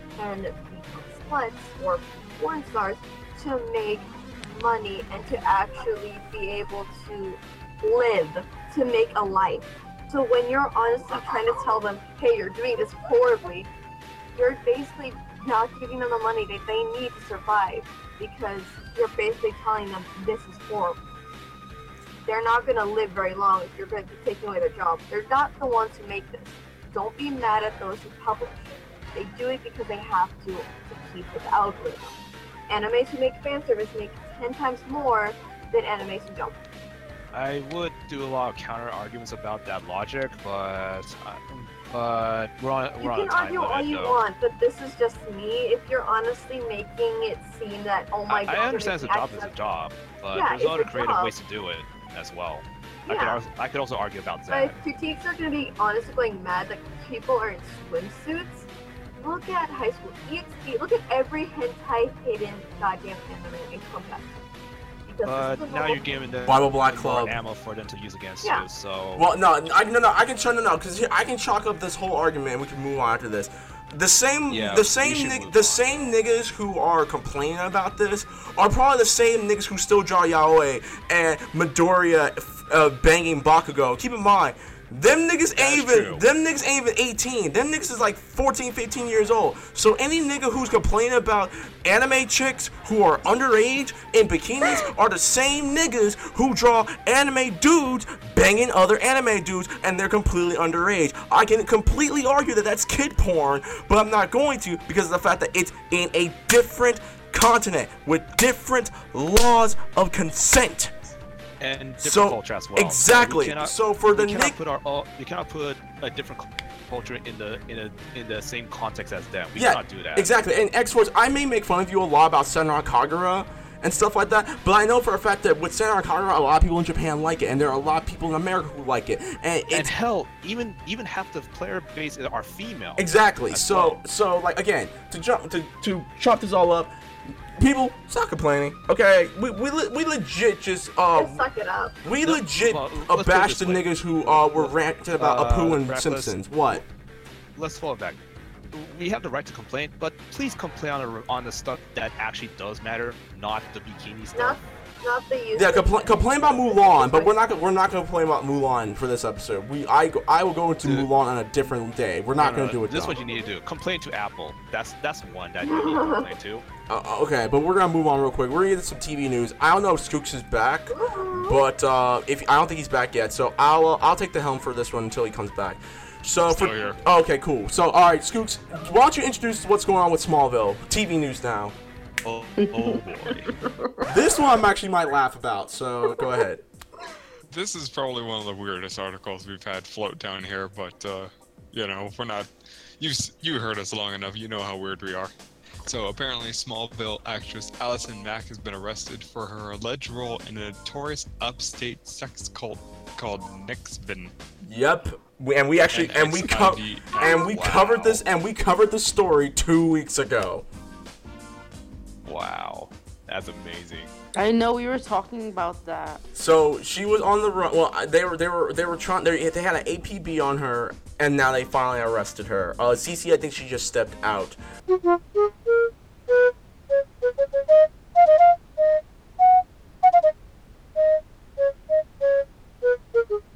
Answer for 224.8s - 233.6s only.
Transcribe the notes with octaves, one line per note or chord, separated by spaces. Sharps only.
F#4
F4
G#4
A#4
B4
C#5
B4
C#5
C#5
D#5
F5
D#5
F5
D#5
F#5
F#5
F5
D#5
D#5
C#5
D#5
C#5
B4
A#4
G#4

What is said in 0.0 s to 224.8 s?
and become sluts or porn stars to make money and to actually be able to live, to make a life. So when you're honestly trying to tell them, hey, you're doing this horribly, you're basically not giving them the money that they need to survive because you're basically telling them this is horrible. They're not going to live very long if you're going to be taking away their job. They're not the ones who make this. Don't be mad at those who publish. They do it because they have to to keep the algorithm. Animes who make fan service make 10 times more than animes who don't. I would do a lot of counter arguments about that logic, but but we're on You we're on a can argue all you though. want, but this is just me. If you're honestly making it seem that, oh my I, god, I understand it's a job is a job, but Yeah, there's it's a lot of creative job. ways to do it as well. I could Yeah. also, I could also argue about But that. if critiques are gonna be honestly going mad, like people are in swimsuits. Look at High School EXP. Look at every hentai hidden goddamn anime in Compact. Because But this now you're giving them Bible Black Club. ammo for them to use against Yeah. you. So Well, no, I, no, no, I can no, no, because I can chalk up this whole argument. and We can move on after this. The same, Yeah, the same, should nig- the on. same niggas who are complaining about this are probably the same niggas who still draw yaoi and Midoriya uh, banging Bakugo. Keep in mind, them niggas ain't even, true. them niggas ain't even 18. Them niggas is like 14, 15 years old. So any nigga who's complaining about anime chicks who are underage in bikinis are the same niggas who draw anime dudes banging other anime dudes and they're completely underage. I can completely argue that that's kid porn, but I'm not going to because of the fact that it's in a different continent with different laws of consent. And different So, culture as well. So we exactly. cannot- So for the we cannot Nick, put our all, we cannot put a different culture in the in a in the same context as them. We yeah, cannot do that. exactly. And X Force, I may make fun of you a lot about Senran Kagura and stuff like that, but I know for a fact that with Senran Kagura, a lot of people in Japan like it, and there are a lot of people in America who like it, and And it's hell, even even half the player base are female. Exactly. So well. so like again to jump to to chop this all up, people stop complaining. Okay, we we, le- we legit just uh Just suck it up. we No, legit well, let's put it abashed this the way. niggas who uh were ranting about Uh, Apu and Reckless. Simpsons. What? Let's fall back. We have the right to complain, but please complain on the, on the stuff that actually does matter, not the bikini Not, stuff. Not the use. Yeah, of- compl- complain about Mulan, but we're not gonna we're not gonna complain about Mulan for this episode. We I go, I will go into Dude. Mulan on a different day. We're not No, gonna no, do it. This is what you need to do. Complain to Apple. That's that's one that you need to complain to. Uh, okay, but we're gonna move on real quick. We're gonna get some TV news. I don't know if Skooks is back. But uh, if I don't think he's back yet, so I'll uh, I'll take the helm for this one until he comes back. So Still for here. oh, okay, cool. So all right, Skooks, why don't you introduce what's going on with Smallville TV news now? Oh, oh boy. This one I'm actually might laugh about. So go ahead. This is probably one of the weirdest articles we've had float down here, but uh, you know, we're not. You you heard us long enough. You know how weird we are. So apparently, Smallville actress Allison Mack has been arrested for her alleged role in a notorious upstate sex cult called Nixvin. Yep. We, and we actually and we co- and we Wow. covered this and we covered the story two weeks ago. Wow. That's amazing. I know we were talking about that. So she was on the run. Well, they were they were they were trying. They, they had an APB on her, and now they finally arrested her. Uh, CeCe, I think she just stepped out.